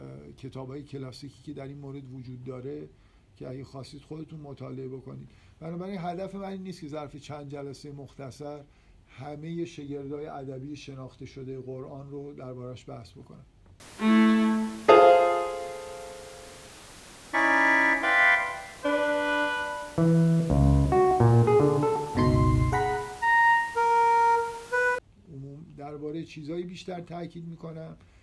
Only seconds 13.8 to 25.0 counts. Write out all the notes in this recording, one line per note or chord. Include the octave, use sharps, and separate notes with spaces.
A3 E4
F4 G#4 A4 C5 F5
C#4 D#4 E4 D5 E5 C#6
B4 D5 E5 F5 G5 C6
D4 B4
E3
C#2
F#4
A#2
G#4
D3
A4
G1 C#2 B2 D#4 C6 C7
G#4 F#5 A#5 B5 B6
A#5
A#4
B4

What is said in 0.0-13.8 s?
کتاب های کلاسیکی که در این مورد وجود داره که اگه خواستید خودتون مطالعه بکنید. بنابراین هدف من این نیست که ظرف چند جلسه مختصر همه شگردهای ادبی شناخته شده قرآن رو دربارش بحث بکنم.